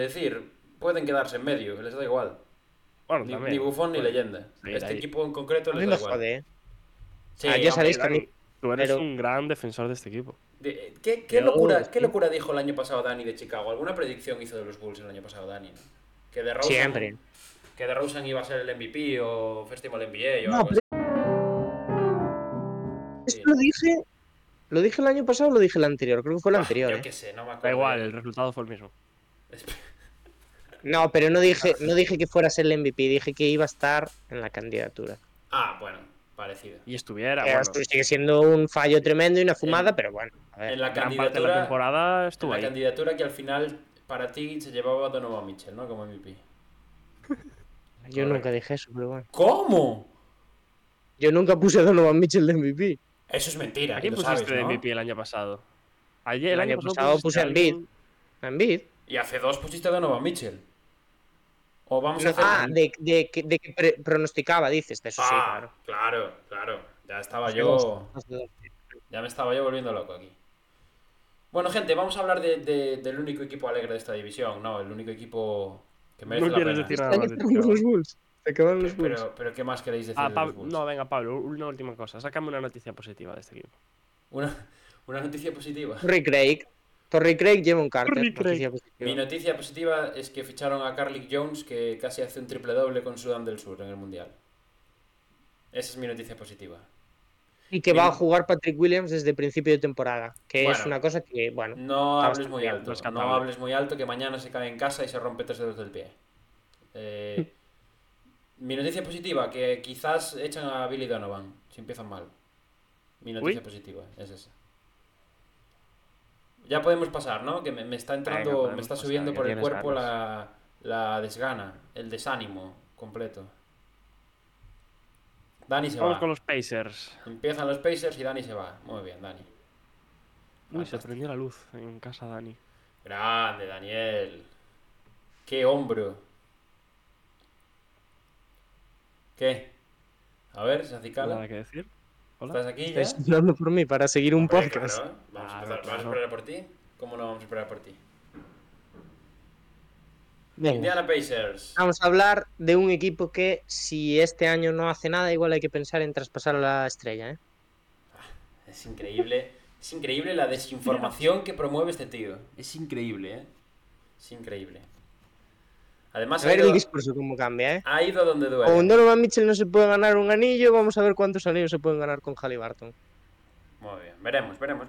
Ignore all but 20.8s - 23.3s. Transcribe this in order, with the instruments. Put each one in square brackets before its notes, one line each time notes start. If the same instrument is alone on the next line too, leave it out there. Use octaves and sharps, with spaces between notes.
[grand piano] C#2 D#4
D4
C#4
C4 D4
C3 E3 G3
C#2
C3 E3 G3 G#4
G4
F#4
F4
C#2 D4 E4
C3 E3 G3
C#2